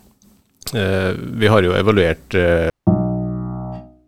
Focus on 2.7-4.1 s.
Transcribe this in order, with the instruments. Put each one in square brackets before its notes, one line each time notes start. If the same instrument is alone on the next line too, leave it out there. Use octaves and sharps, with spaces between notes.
[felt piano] B1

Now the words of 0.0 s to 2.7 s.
vi har jo evaluert